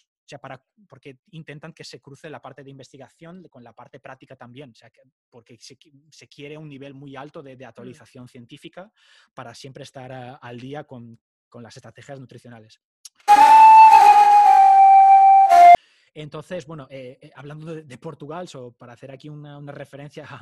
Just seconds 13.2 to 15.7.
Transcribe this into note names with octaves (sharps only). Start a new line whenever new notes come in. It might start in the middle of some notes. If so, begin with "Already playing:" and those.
G#5
A5
G#5
G5
G#5
G#5
G#5
G5
F5